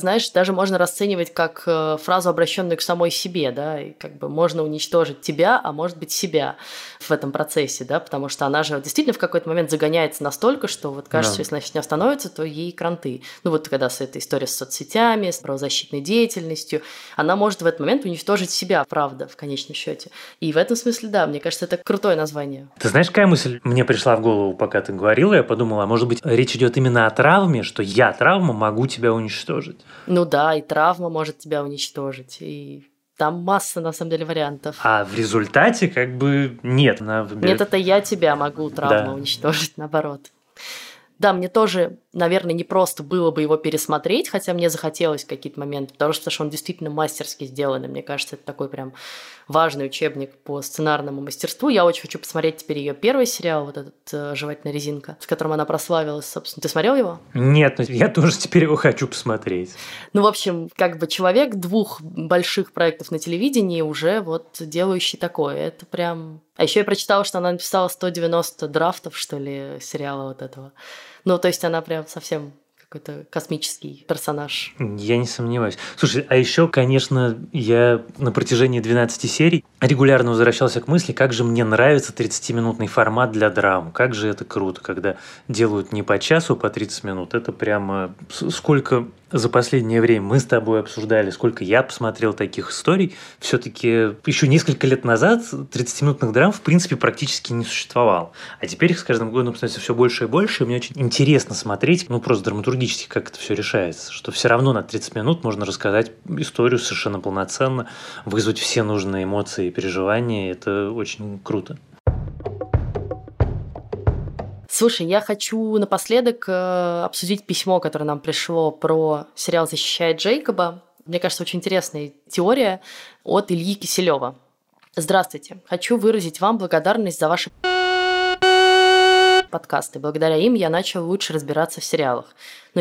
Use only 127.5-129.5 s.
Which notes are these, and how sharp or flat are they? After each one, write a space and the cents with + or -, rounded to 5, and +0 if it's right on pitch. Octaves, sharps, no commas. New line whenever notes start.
F#4 -15
F#4 +15